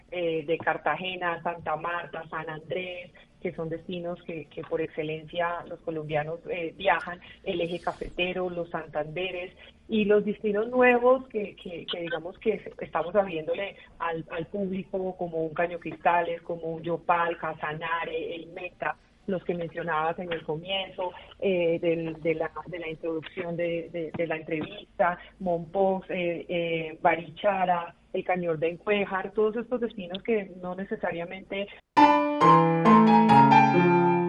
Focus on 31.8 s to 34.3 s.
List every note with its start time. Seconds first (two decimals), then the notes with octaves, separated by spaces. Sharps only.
31.97 D4 A5 B5
32.41 E3 A#5 C6
32.85 A3 A#5 C6
33.07 G#5 A#5
33.29 C#3 G#5 A#5
33.51 G5 A5
33.74 F3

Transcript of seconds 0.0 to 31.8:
eh, de Cartagena, Santa Marta, San Andrés, que son destinos que, que por excelencia los colombianos eh, viajan, el eje cafetero, los Santanderes y los destinos nuevos que, que, digamos que estamos abriéndole al, al público como un Caño Cristales, como un Yopal, Casanare, el Meta, los que mencionabas en el comienzo eh, de, la, de la introducción de, de, la entrevista, Monpós, eh, eh, Barichara, el Cañón de Encuejar, todos estos destinos que no necesariamente